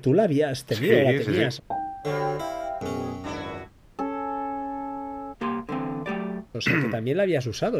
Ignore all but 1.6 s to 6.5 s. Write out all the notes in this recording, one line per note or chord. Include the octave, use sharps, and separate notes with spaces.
G5
D3 G3 C4 F#4 C#5
E4 E5 F5
A1 F#2 B2 C#4 G#4
G#1 C#2 D4 E4 F#4
C#4 A4
C2 A#3 G4 C6
D3 E3 C4
F#3 A3 G4 D5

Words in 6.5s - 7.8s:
o sea, que también la habías usado